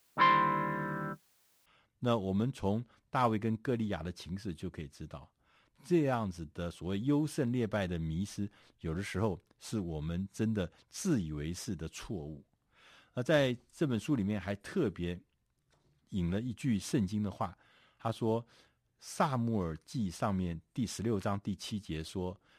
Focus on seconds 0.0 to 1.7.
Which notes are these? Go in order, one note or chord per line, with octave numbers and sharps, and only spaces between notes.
D#2 D3 G3 E4 C5 C6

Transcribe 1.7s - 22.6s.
那我们从大卫跟歌利亚的情势就可以知道，这样子的所谓优胜劣败的迷失，有的时候是我们真的自以为是的错误。而在这本书里面还特别引了一句圣经的话，他说：“撒母耳记上面第十六章第七节说，